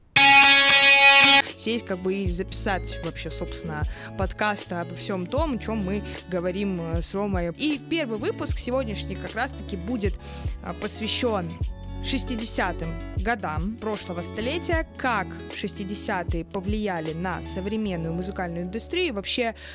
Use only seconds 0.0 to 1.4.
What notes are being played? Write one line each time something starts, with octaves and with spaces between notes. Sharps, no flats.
C#4
C#4
C#4
C#4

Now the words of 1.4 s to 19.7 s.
сесть как бы и записать вообще, собственно, подкаст обо всем том, о чем мы говорим э, с Ромой. И первый выпуск сегодняшний как раз-таки будет э, посвящен 60-м годам прошлого столетия, как 60-е повлияли на современную музыкальную индустрию и вообще